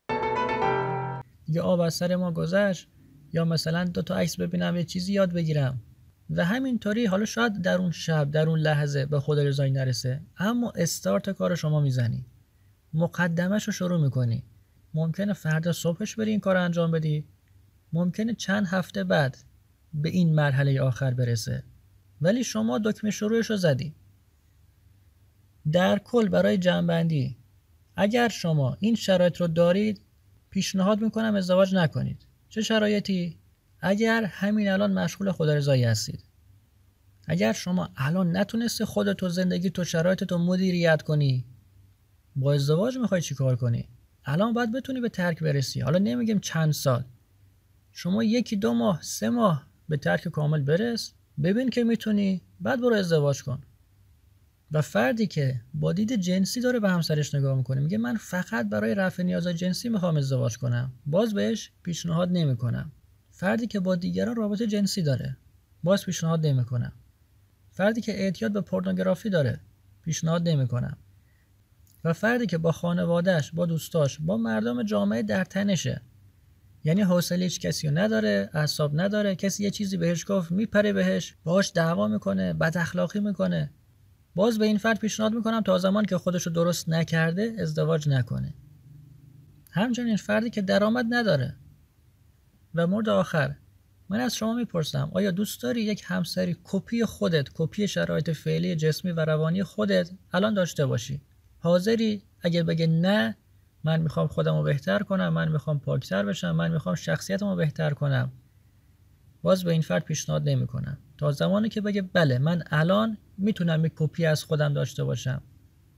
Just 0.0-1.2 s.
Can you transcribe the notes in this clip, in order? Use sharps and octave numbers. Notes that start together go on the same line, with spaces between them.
B2 A4 A5
A4 A5
A3 B4 B5
A4 A5
F1 G4 G5
F1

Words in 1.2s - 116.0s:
دیگه آب از سر ما گذشت یا مثلا دو تا عکس ببینم یه چیزی یاد بگیرم. و همینطوری حالا شاید در اون شب در اون لحظه به خود رضایی نرسه. اما استارت کار شما می‌زنی. مقدمش رو شروع می‌کنی. ممکنه فردا صبحش بری این کار انجام بدی. ممکنه چند هفته بعد به این مرحله آخر برسه. ولی شما دکمه شروعش رو زدی. در کل برای جنبندی اگر شما این شرایط رو دارید پیشنهاد می‌کنم ازدواج نکنید. چه شرایطی؟ اگر همین الان مشغول خودرضایی هستید. اگر شما الان نتونستی خودتو زندگی تو شرایط تو مدیریت کنی با ازدواج می‌خوای چیکار کنی؟ الان باید بتونی به ترک برسی. حالا نمیگیم چند سال. شما یکی دو ماه سه ماه به ترک کامل برس. ببین که می‌تونی. بعد برو ازدواج کن. و فردی که با دید جنسی داره به همسرش نگاه می‌کنه. میگه من فقط برای رفع نیازهای جنسی می‌خوام ازدواج کنم. باز بهش پیشنهاد نمی‌کنم. فردی که با دیگران رابطه جنسی داره باز پیشنهاد نمی‌کنم. فردی که اعتیاد به پورنوگرافی داره پیشنهاد نمی‌کنم. و فردی که با خانوادهش با دوستاش با مردم جامعه در تنشه. یعنی حوصله هیچ کسی رو نداره اعصاب نداره. کسی یه چیزی بهش گفت میپره بهش باهاش دعوا می‌کنه بد اخلاقی می‌کنه. باز به این فرد پیشنهاد می‌کنم تا زمان که خودش رو درست نکرده ازدواج نکنه. همچنین فردی که درآمد نداره. و مورد آخر من از شما می‌پرسم آیا دوست داری یک همسری کپی خودت کپی شرایط فعلی جسمی و روانی خودت الان داشته باشی؟ حاضری؟ اگر بگه نه من می‌خوام خودم رو بهتر کنم من می‌خوام پاکتر بشم من می‌خوام شخصیتم رو بهتر کنم. باز به این فرد پیشنهاد نمی‌کنم. تا زمانی که بگه بله من الان می‌تونم یک کپی از خودم داشته باشم.